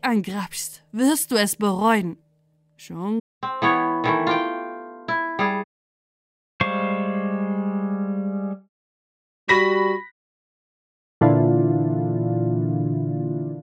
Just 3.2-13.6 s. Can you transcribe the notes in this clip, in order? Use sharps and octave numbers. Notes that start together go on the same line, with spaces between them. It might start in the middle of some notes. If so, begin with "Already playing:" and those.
C4
E3 B3 C#5
D#3 E3 A3
F4 G4 G5
E4
G3 G#4
G3 G#3 C5 F5 C#6
G3 F#4 B5 A#6 B6
A#2 D3 E3 D4 E4 F4